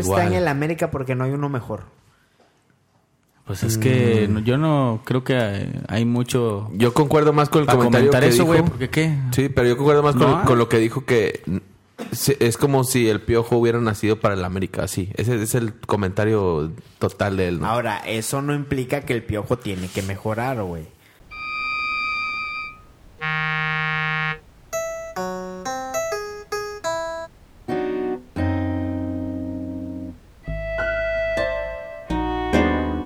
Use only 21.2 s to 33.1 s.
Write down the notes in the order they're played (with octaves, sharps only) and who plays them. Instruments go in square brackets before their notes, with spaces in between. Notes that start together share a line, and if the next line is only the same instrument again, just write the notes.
[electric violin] D#6 D7
[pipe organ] D#3
[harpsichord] E5
F#3
C4
E5
G#4
G#4
E4
[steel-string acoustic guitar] F#3 B3 D4 D#4 F#4
F#2 C4 D#4
[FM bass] G#1 [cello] E5
[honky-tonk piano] F6 F#6
[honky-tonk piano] C5 D5 [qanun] A5
[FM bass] A#1 [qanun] D#4 [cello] F#4
[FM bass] D#2 [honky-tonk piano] G3 D#4 G#4 [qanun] B3 D4 C5